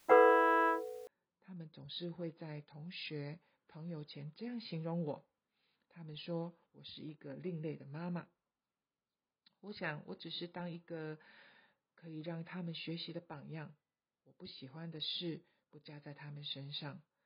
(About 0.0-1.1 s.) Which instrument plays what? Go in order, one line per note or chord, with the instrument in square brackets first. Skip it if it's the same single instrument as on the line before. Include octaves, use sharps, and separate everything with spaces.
[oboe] E4 [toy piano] A4 B4 F#5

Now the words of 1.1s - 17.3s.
他们总是会在同学、朋友前这样形容我。他们说我是一个另类的妈妈。我想，我只是当一个可以让他们学习的榜样。我不喜欢的事不加在他们身上，